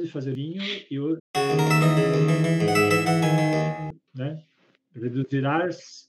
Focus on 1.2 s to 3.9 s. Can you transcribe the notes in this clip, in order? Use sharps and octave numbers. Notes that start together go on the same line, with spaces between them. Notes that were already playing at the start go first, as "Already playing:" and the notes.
C#3 F#4
D#2
A#4
D#2 E5
E3 D#5
C#3
D#2
E3
E3
G#2
F#5
G#2 E5
E3 E5
E3 F#5
D#3 G#5
D#3
D#2